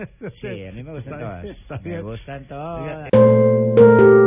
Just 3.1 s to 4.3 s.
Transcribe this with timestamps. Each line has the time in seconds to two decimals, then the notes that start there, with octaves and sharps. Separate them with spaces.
3.13 A#2 A3 C5
3.77 A#2 A3 A#4
3.99 G4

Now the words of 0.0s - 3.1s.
Sí, a mí me gustan Está todas. Me bien. gustan todas.